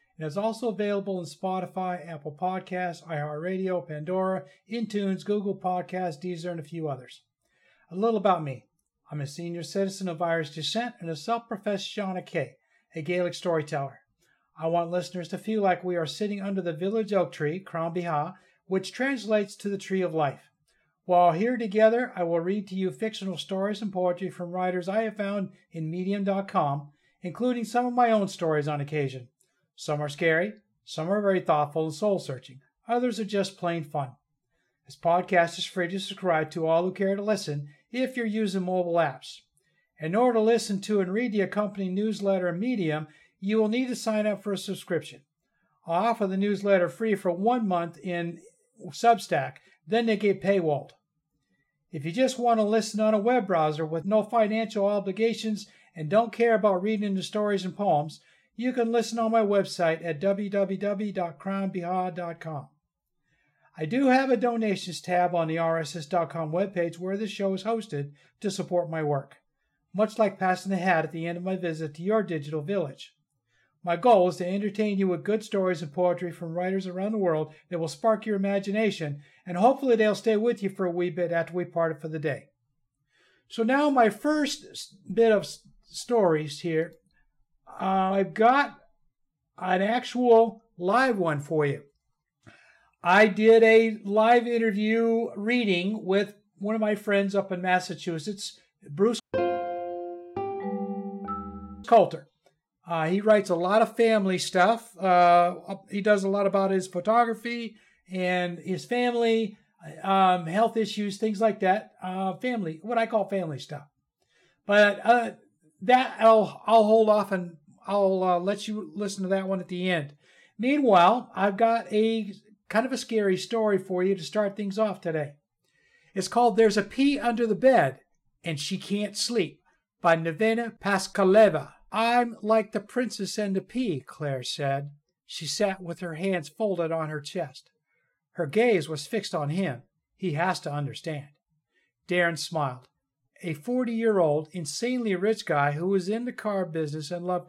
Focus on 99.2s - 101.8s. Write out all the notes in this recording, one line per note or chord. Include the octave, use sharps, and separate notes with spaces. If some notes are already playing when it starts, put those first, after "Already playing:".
F4 C5
G4
G3 G#3 B4
D#2 E6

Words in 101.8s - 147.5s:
Coulter. Uh, he writes a lot of family stuff. Uh, he does a lot about his photography and his family, um, health issues, things like that. Uh, family, what I call family stuff. But uh, that I'll I'll hold off and I'll uh, let you listen to that one at the end. Meanwhile, I've got a kind of a scary story for you to start things off today. It's called "There's a Pea Under the Bed and She Can't Sleep" by Nevena Paskaleva. I'm like the princess and the pea, Claire said. She sat with her hands folded on her chest. Her gaze was fixed on him. He has to understand. Darren smiled. A 40 year old, insanely rich guy who was in the car business and loved